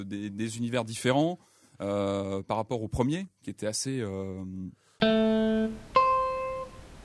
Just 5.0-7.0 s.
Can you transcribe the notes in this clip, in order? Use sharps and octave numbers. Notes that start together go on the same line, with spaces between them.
A3
C5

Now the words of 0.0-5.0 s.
des, des univers différents euh, par rapport au premier qui était assez euh,